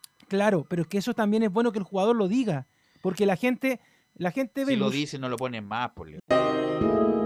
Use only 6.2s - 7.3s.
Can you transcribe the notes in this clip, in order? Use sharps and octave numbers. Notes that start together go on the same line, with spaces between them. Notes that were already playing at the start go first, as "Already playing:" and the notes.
C3 D#3 C4 F#4 D#5
A3 A#3 E4 G#4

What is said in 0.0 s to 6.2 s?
Claro, pero es que eso también es bueno que el jugador lo diga, porque la gente, la gente Si lo Velus- dice, no lo ponen más, por Leo.